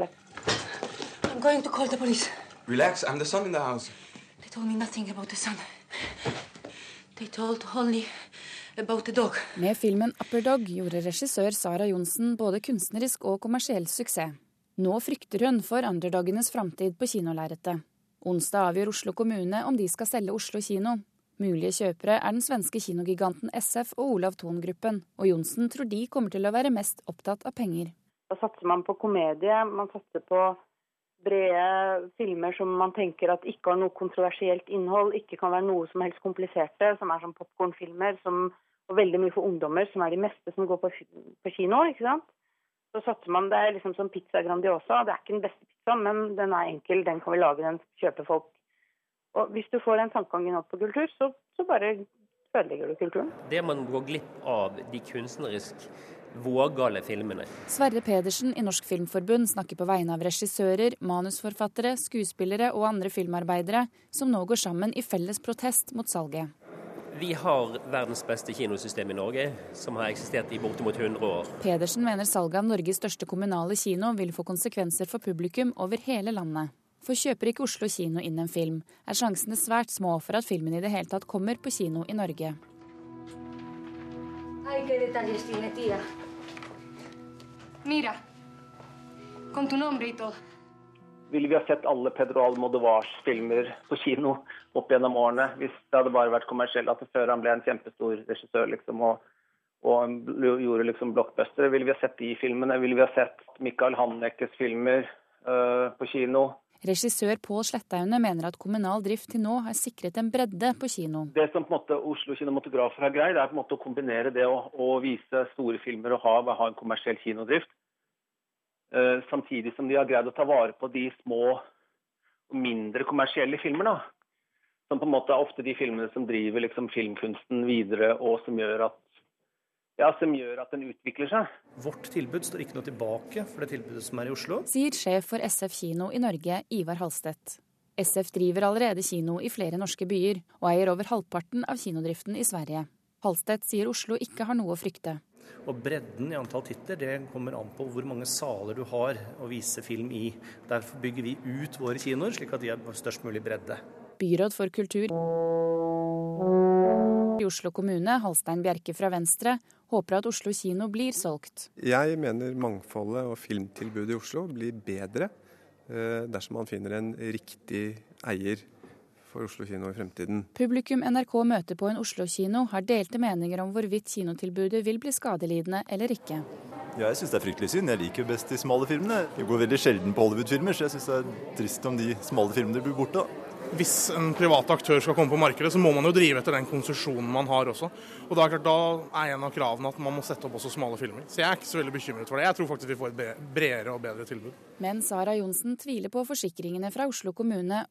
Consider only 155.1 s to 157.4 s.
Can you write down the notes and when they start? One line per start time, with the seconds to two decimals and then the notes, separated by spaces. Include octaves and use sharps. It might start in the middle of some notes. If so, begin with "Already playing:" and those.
Already playing: E3
156.38 F#3
156.84 A3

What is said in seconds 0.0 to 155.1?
slett. I'm going to call the police. Relax, I'm the son in the house. They told me nothing about the son. They told only about the dog. Med filmen Upper Dog gjorde regissør Sara Johnsen både kunstnerisk og kommersiell suksess. Nå frykter hun for underdogenes framtid på kinolerretet. Onsdag avgjør Oslo kommune om de skal selge Oslo kino. Mulige kjøpere er den svenske kinogiganten SF og Olav Thon-gruppen, og Johnsen tror de kommer til å være mest opptatt av penger. Da satser man på komedie, man satser på brede filmer som man tenker at ikke har noe kontroversielt innhold, ikke kan være noe som helst kompliserte, som er som popkornfilmer, og veldig mye for ungdommer, som er de meste som går på, på kino. ikke sant? Så satser man, Det liksom som pizza Grandiosa. Det er ikke den beste pizzaen, men den er enkel, den kan vi lage, den kjøper folk. Og Hvis du får en tankegangen opp på kultur, så, så bare ødelegger du kulturen. Det man går glipp av de kunstnerisk vågale filmene. Sverre Pedersen i Norsk Filmforbund snakker på vegne av regissører, manusforfattere, skuespillere og andre filmarbeidere som nå går sammen i felles protest mot salget. Vi har verdens beste kinosystem i Norge, som har eksistert i bortimot 100 år. Pedersen mener salget av Norges største kommunale kino vil få konsekvenser for publikum over hele landet. For kjøper ikke Oslo kino inn en film, er sjansene svært små for at filmen i det hele tatt kommer på kino i Norge. Ay, qué detalles tiene, tía. Mira, con tu nombre y todo. Ville vi ha sett alle Pedro Almodovars filmer på kino opp gjennom årene hvis det hadde bare vært kommersielt, at det før han ble en kjempestor regissør liksom, og, og gjorde liksom blockbustere? Ville vi ha sett de filmene? Ville vi ha sett Michael Hannekes filmer uh, på kino? Regissør Pål Slettaune mener at kommunal drift til nå har sikret en bredde på kino. Det som på en måte Oslo kinematografer har greid, er på en måte å kombinere det å, å vise store filmer og ha, ha en kommersiell kinodrift, uh, samtidig som de har greid å ta vare på de små og mindre kommersielle filmene. Som på en måte er ofte de filmene som driver liksom, filmkunsten videre, og som gjør at ja, som gjør at den utvikler seg. Vårt tilbud står ikke noe tilbake for det tilbudet som er i Oslo. Sier sjef for SF kino i Norge, Ivar Halstedt. SF driver allerede kino i flere norske byer, og eier over halvparten av kinodriften i Sverige. Halstedt sier Oslo ikke har noe å frykte. Og Bredden i antall titler det kommer an på hvor mange saler du har å vise film i. Derfor bygger vi ut våre kinoer, slik at de har størst mulig bredde. Byråd for kultur